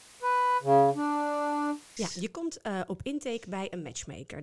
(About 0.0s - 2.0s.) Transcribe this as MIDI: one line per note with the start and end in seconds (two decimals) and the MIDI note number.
0.22 0.57 71
0.62 0.90 49
0.95 1.70 62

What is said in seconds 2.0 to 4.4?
Ja, je komt eh, op intake bij een matchmaker.